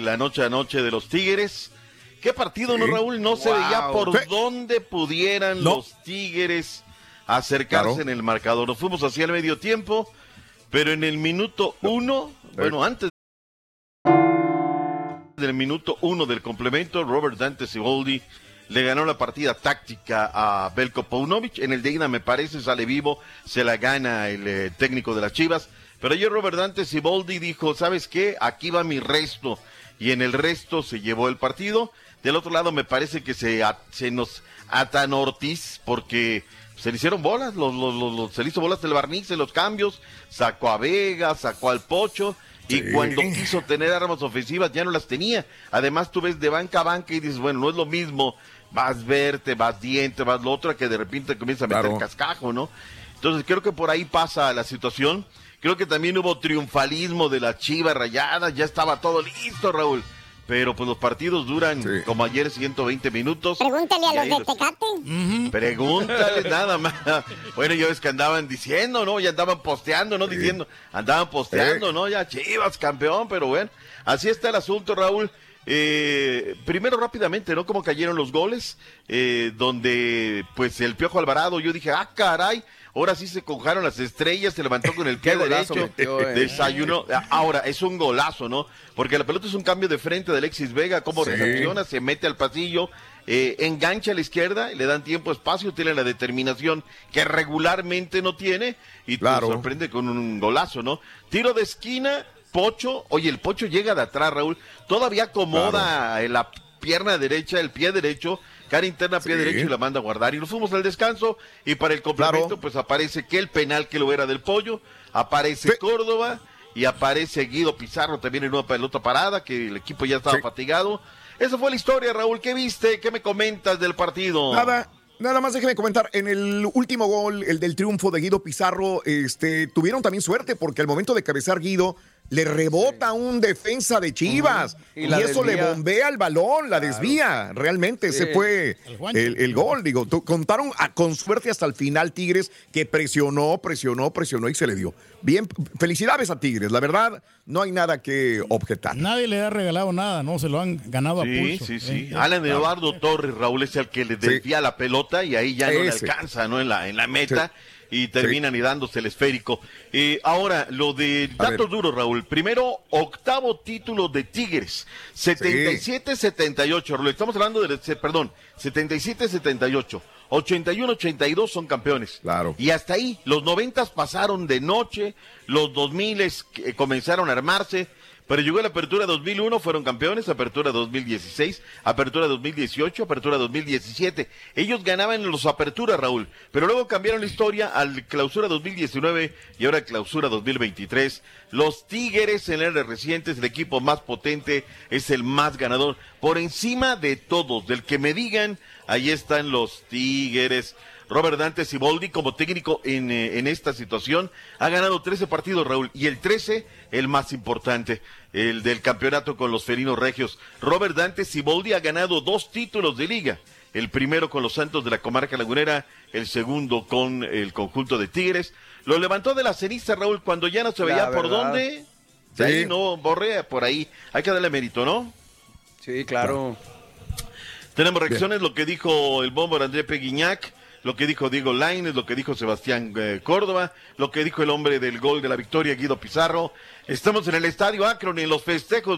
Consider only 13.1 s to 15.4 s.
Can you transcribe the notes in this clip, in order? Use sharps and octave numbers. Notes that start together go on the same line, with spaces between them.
D3 E3 D4 F4